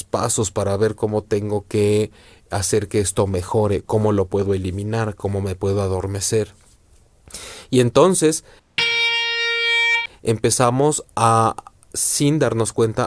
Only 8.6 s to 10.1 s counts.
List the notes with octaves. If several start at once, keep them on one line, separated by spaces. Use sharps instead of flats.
A#4